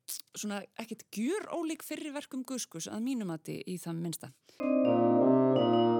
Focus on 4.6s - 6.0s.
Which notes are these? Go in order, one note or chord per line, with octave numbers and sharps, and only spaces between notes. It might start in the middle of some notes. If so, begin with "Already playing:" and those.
Already playing: C4 D4 D#4 C5 D5 D#5
A#2 D4 D5
C3
A#2 D#4
D#4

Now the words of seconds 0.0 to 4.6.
svona ekkit gjur ólík fyrri verkum Guskus að mínumati í það minnsta.